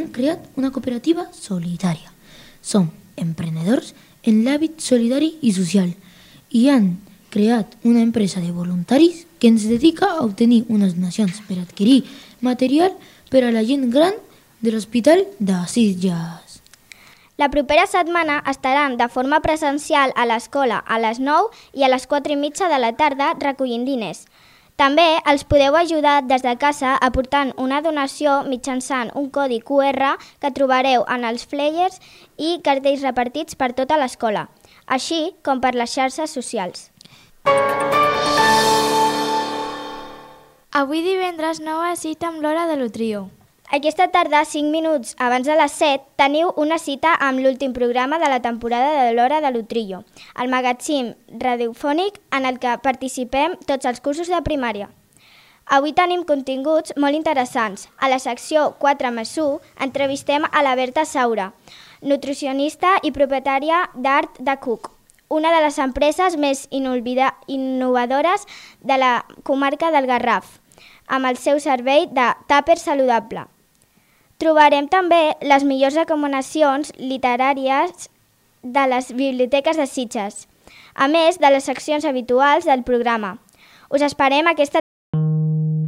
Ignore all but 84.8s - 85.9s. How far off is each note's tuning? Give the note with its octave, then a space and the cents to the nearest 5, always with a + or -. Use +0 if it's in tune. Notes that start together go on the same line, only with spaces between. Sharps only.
D#3 +5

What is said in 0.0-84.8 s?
han creat una cooperativa solidària. Som emprenedors en l'hàbit solidari i social i han creat una empresa de voluntaris que ens dedica a obtenir unes donacions per adquirir material per a la gent gran de l'Hospital de Sitges. La propera setmana estaran de forma presencial a l'escola a les 9 i a les 4 i mitja de la tarda recollint diners. També els podeu ajudar des de casa aportant una donació mitjançant un codi QR que trobareu en els flyers i cartells repartits per tota l'escola, així com per les xarxes socials. Avui divendres nova cita amb l'hora de l'Utrio. Aquesta tarda, 5 minuts abans de les 7, teniu una cita amb l'últim programa de la temporada de l'Hora de l'Utrillo, el magazín radiofònic en el que participem tots els cursos de primària. Avui tenim continguts molt interessants. A la secció 4 més 1 entrevistem a la Berta Saura, nutricionista i propietària d'Art de Cook, una de les empreses més innovadores de la comarca del Garraf, amb el seu servei de tàper saludable. Trobarem també les millors recomanacions literàries de les biblioteques de Sitges, a més de les seccions habituals del programa. Us esperem aquesta